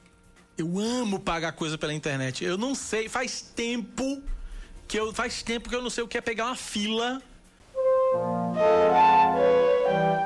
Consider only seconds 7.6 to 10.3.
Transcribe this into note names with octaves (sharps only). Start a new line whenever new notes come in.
C5
A#2 F3
F2 G#3 F4 A4 D#5
F#5 A5
B4 C#5
E3 G3 G5